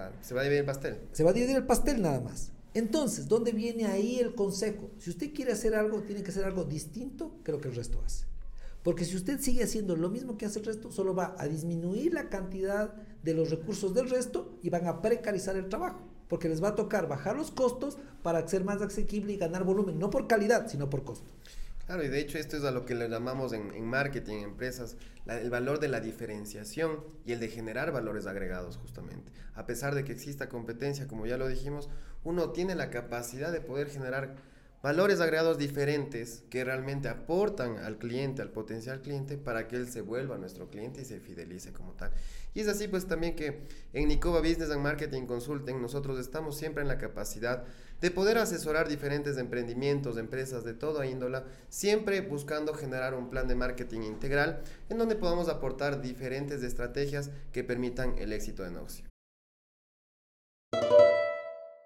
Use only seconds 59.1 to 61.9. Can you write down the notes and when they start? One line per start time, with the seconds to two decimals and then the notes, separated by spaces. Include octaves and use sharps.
60.73 E5
60.82 D5
60.90 B4
60.99 E5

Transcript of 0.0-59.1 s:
se va a dividir el pastel. Se va a dividir el pastel nada más. Entonces, ¿dónde viene ahí el consejo? Si usted quiere hacer algo, tiene que hacer algo distinto que lo que el resto hace. Porque si usted sigue haciendo lo mismo que hace el resto, solo va a disminuir la cantidad de los recursos del resto y van a precarizar el trabajo. Porque les va a tocar bajar los costos para ser más asequible y ganar volumen, no por calidad, sino por costo. Claro, y de hecho esto es a lo que le llamamos en, marketing, en empresas, el valor de la diferenciación y el de generar valores agregados justamente. A pesar de que exista competencia, como ya lo dijimos, uno tiene la capacidad de poder generar valores agregados diferentes que realmente aportan al cliente, al potencial cliente, para que él se vuelva nuestro cliente y se fidelice como tal. Y es así pues también que en Nicoba Business and Marketing Consulting nosotros estamos siempre en la capacidad de poder asesorar diferentes emprendimientos, empresas de toda índola, siempre buscando generar un plan de marketing integral en donde podamos aportar diferentes estrategias que permitan el éxito de negocio.